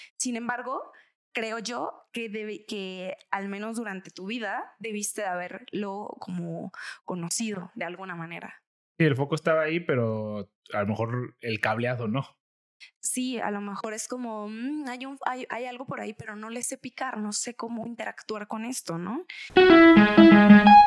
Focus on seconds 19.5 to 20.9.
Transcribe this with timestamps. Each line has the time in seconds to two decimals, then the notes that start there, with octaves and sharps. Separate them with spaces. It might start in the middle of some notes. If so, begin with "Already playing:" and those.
19.57 F#4
19.70 E4
19.97 G#3
20.17 E4
20.32 G#3
20.50 G#3
20.67 G#5